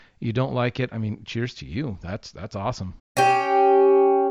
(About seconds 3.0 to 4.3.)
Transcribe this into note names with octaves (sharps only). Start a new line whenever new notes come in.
C#4 G4